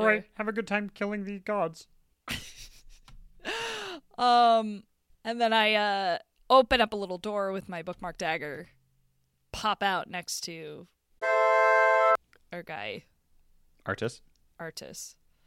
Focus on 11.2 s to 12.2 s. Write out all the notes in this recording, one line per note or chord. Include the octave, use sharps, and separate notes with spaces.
A4 C5 E5